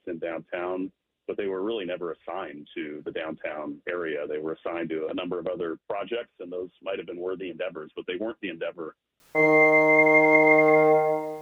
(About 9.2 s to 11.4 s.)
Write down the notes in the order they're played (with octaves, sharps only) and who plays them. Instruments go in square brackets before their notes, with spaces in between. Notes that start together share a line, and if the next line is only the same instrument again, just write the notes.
[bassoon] D#3 [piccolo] C7